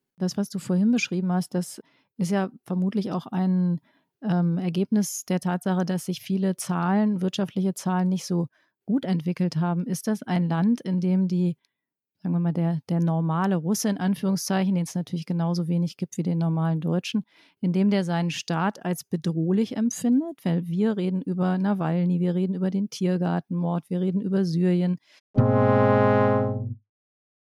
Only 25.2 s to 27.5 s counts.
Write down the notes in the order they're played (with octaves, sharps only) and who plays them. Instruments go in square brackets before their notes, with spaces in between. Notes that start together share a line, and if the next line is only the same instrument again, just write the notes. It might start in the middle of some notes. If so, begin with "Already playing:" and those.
[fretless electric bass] G#2 B2 A#3 [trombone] G#3 [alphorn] C4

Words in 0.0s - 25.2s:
Das, was du vorhin beschrieben hast, das ist ja vermutlich auch ein ähm, Ergebnis der Tatsache, dass sich viele Zahlen, wirtschaftliche Zahlen nicht so gut entwickelt haben. Ist das ein Land, in dem die, sagen wir mal, der, der normale Russe in Anführungszeichen, den es natürlich genauso wenig gibt wie den normalen Deutschen, in dem der seinen Staat als bedrohlich empfindet? Weil wir reden über Nawalny, wir reden über den Tiergartenmord, wir reden über Syrien,